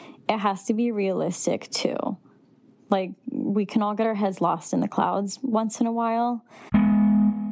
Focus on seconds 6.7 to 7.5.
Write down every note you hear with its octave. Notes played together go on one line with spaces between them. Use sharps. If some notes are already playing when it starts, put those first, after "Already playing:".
G#3 B3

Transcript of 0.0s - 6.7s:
it has to be realistic too. Like, we can all get our heads lost in the clouds once in a while,